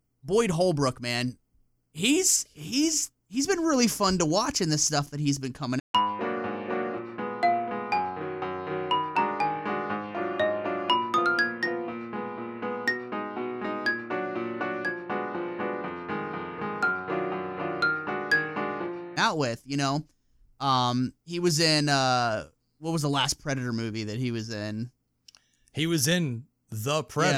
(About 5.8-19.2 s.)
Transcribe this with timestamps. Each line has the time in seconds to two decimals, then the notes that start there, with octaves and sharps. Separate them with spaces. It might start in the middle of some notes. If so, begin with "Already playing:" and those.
5.94 G#2 B5
6.19 F#3 A#3 D4 F#4
6.44 G#2
6.68 F#3 A#3 D4 F#4
6.94 A#2
7.18 G#3 B3
7.43 A#2 F5
7.68 G#3 B3
7.92 F#2 G#5
8.16 D#3 F#3
8.42 F#2
8.67 D#3 F#3
8.91 D#3 B5
9.15 G#3 D4 F#4 A#5
9.40 D#3 G#5
9.65 G#3 D4 F#4
9.90 G#2
10.15 F#3 D4 F4
10.39 G#2 D#5
10.64 F#3 D4 F4
10.88 A#2 B5
11.14 F3 B3 F4 D#6
11.26 F6
11.38 A#2 G#6
11.63 F3 B3 F4 A#6
11.88 A#2
12.13 G#3 B3
12.38 A#2
12.62 G#3 B3
12.87 B2 A#6
13.12 G#3 D#4
13.36 B2
13.61 G#3 D#4
13.85 A#2 G#6
14.10 F#3 D4 F#4
14.35 A#2
14.60 F#3 D4 F#4
14.85 F3 G#6
15.09 G#3 B3 D4 F#4
15.35 F3
15.59 G#3 B3 D4 F#4
15.84 F2
16.09 D#3 G#3
16.33 F2
16.58 D#3 G#3
16.83 F#2 F6
17.08 D#3 F#3 D4 F4
17.32 F#2
17.57 D#3 F#3 D4 F4
17.82 D#3 F6
18.07 G#3 D4 F#4
18.32 D#3 G#6
18.56 G#3 D4 F#4
18.80 F3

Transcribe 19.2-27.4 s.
out with. You know, um, he was in uh, what was the last Predator movie that he was in? He was in the Predator.